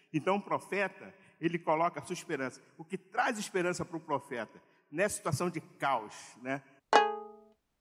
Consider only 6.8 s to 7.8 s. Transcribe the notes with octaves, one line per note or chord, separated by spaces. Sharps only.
A3 G#4